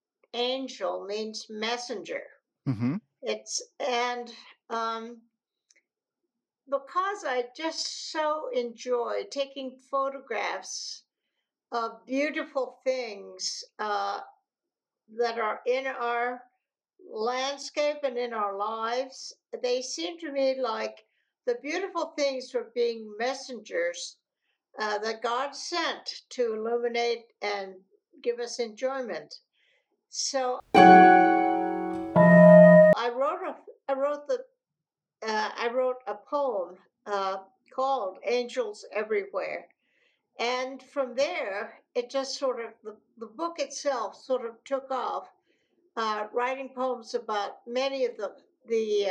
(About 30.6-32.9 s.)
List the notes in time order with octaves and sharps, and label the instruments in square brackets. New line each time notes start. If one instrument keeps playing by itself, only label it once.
[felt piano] F#3 E4 G#4 [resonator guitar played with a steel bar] C#5 F#5 G5
[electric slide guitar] F3 E5 A5 [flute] D#5 [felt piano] B5